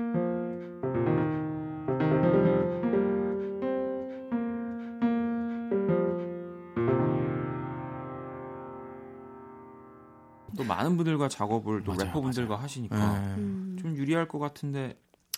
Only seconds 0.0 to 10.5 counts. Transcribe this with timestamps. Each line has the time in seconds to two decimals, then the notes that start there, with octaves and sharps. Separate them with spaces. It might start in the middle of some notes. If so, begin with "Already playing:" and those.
Already playing: A#3
0.14 F3
0.83 C3
0.94 A#2
1.06 D#3
1.18 D#3
1.88 C3
2.00 D#3
2.11 C3
2.23 F3
2.34 G3
2.45 F3
2.83 A#3
2.93 G3
3.62 C4
4.32 A#3
5.02 A#3
5.71 G3
5.88 F3
6.76 A#2
6.88 C3
6.99 D#3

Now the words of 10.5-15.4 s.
또 많은 분들과 작업을 또 맞아요, 래퍼분들과 하시니까 네. 음. 좀 유리할 것 같은데